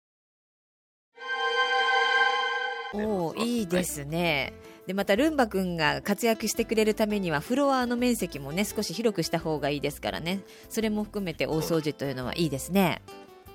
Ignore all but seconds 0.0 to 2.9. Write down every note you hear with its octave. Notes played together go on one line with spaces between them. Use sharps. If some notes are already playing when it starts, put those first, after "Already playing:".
A#4 B4 G5 G#5 C6 G6